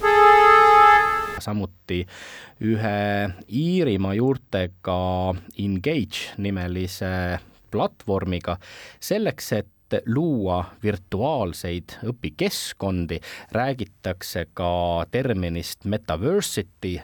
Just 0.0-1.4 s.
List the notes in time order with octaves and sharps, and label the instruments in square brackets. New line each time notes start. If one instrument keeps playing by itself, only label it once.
[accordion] G#4 A4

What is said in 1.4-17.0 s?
samuti ühe Iirimaa juurtega Engage nimelise platvormiga, selleks, et luua virtuaalseid õpikeskkondi, räägitakse ka terminist metaversity,